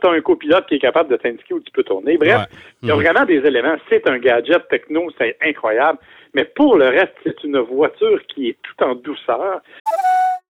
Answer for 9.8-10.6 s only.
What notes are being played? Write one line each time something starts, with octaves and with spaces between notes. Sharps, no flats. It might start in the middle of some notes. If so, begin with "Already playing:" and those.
A5
E5
G5
F#5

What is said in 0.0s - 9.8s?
tu as un copilote qui est capable de t'indiquer où tu peux tourner. Bref, il y a mhm. vraiment des éléments. C'est un gadget techno, c'est incroyable. Mais pour le reste, c'est une voiture qui est tout en douceur.